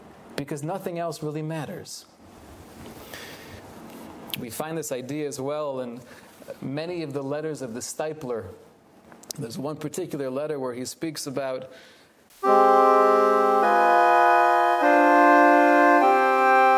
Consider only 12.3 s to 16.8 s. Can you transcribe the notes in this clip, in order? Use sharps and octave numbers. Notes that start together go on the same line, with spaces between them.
G#3 C4 G4
F4 B4 D#5 G#5
D4 F4 C5
C4 G4 C5 G5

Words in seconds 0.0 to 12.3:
because nothing else really matters. We find this idea as well in many of the letters of the Steipler. There's one particular letter where he speaks about